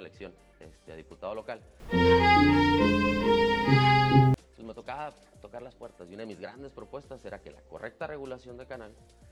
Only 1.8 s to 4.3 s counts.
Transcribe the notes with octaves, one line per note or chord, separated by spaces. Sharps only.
F2 A#4
G#4
D3
A#4
G#3 C5
G#3 A#4
C3 G#4
C3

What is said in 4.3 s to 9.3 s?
pues me tocaba tocar las puertas. Y una de mis grandes propuestas era que la correcta regulación del canal